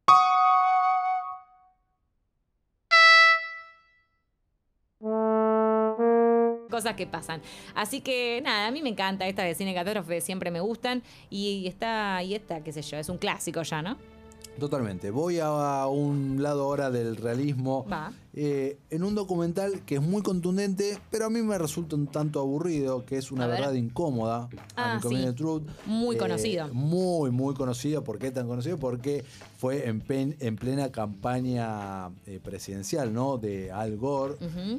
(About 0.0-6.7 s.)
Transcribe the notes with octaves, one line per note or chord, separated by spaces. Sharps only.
F#5 C#6 D#6
E5
A3
A#3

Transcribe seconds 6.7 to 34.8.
cosas que pasan. Así que nada, a mí me encanta esta de cine catástrofe, siempre me gustan. Y está, y esta, qué sé yo, es un clásico ya, ¿no? Totalmente. Voy a un lado ahora del realismo eh, en un documental que es muy contundente, pero a mí me resulta un tanto aburrido, que es una verdad incómoda. Ah, sí. Truth. Muy Eh, conocido. Muy, muy conocido. ¿Por qué tan conocido? Porque fue en, pen- en plena campaña eh, presidencial, ¿no? De Al Gore. Ujú.